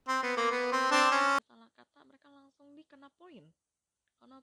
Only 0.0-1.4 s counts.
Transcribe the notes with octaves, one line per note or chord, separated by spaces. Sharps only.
C4
B3
A#3
B3
C4
C4 D4
C#4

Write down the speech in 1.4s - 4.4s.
ada salah kata mereka langsung dikena poin karena